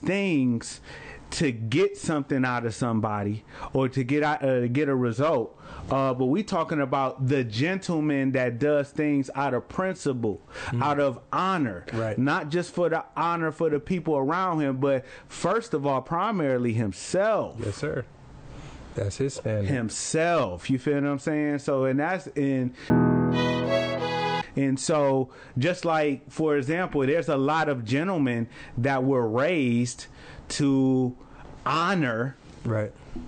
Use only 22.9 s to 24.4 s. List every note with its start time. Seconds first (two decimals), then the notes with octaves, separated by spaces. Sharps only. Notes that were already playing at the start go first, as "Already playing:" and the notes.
Already playing: E2 B2 G#3 D#4 G#4
23.34 B4 D#5
23.68 C#5 E5
24.01 G#4 B4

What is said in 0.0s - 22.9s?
things to get something out of somebody or to get out, uh, get a result. Uh, but we talking about the gentleman that does things out of principle, out of honor, Right. not just for the honor for the people around him, but first of all, primarily himself Yes, sir. That's his standard. himself. You feel what I'm saying? So and that's and